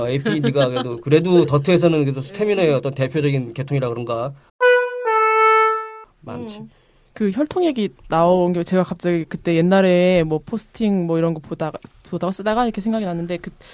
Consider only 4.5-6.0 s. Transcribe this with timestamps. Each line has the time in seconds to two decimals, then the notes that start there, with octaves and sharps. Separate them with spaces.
4.62 B4
5.07 A4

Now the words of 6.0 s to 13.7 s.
많지. 음. 그 혈통 얘기 나온 게 제가 갑자기 그때 옛날에 뭐 포스팅 뭐 이런 거 보다가 보다가 쓰다가 이렇게 생각이 났는데 그